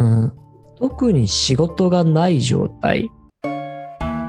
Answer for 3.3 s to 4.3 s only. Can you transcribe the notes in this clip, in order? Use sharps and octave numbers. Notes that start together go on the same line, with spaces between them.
D3 C#5 F5
D#2 E3 E5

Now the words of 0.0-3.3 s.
うん、特に仕事がない状態